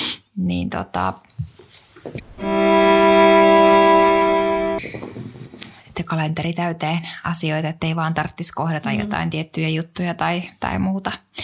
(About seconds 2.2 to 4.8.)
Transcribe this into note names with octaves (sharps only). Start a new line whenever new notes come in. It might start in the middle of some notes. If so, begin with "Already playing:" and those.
G3 E4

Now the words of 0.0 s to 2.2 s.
niin tota,